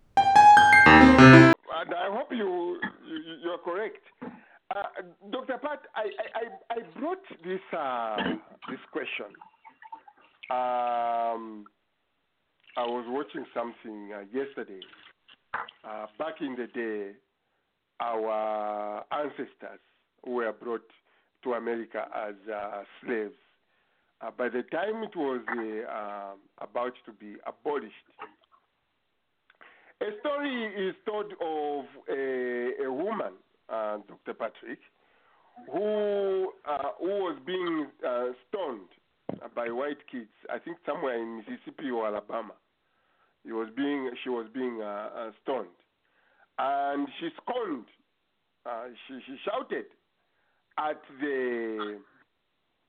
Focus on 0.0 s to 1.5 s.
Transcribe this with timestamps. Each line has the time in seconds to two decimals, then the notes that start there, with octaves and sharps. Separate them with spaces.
0.17 G5
0.36 G#5
0.57 G6
0.73 C7
0.86 D#2
1.01 C4
1.18 C3
1.33 E4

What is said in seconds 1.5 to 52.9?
and I hope you, you you're correct. Uh, Dr. Pat, I, I, I brought this uh, this question. Um, I was watching something uh, yesterday. Uh, back in the day, our ancestors were brought to America as uh, slaves. By the time it was about to be abolished, a story is told of a, a woman, uh, Dr. Patrick, who uh, who was being uh, stoned by white kids. I think somewhere in Mississippi or Alabama. He was being she was being uh, uh, stoned, and she scorned. Uh, she she shouted at the